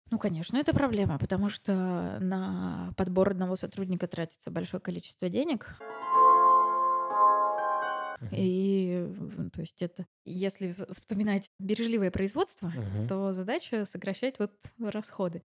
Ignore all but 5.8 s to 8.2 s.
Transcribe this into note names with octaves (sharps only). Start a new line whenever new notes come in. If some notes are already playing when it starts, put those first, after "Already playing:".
Already playing: A3 C#4 F5
B5
C6
F3 A3 C#4 C#6
C6
C6
G#3 C#4 F4
G5
F#5